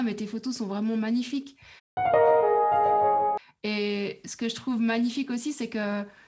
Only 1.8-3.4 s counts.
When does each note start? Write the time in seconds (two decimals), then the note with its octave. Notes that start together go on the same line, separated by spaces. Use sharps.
1.97 F#5
2.05 F5
2.13 A#4 D#5
2.43 G#4
2.72 F5
2.86 D#5
3.01 C#5